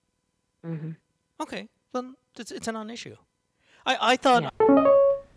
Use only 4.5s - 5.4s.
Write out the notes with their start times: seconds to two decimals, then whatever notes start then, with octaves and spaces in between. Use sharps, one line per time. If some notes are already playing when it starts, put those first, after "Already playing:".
4.60 A4
4.69 C#4
4.77 D#5
4.85 C#5